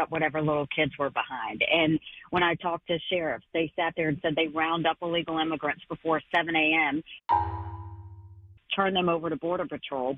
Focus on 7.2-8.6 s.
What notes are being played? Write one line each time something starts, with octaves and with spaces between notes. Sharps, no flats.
E2 G2 A#5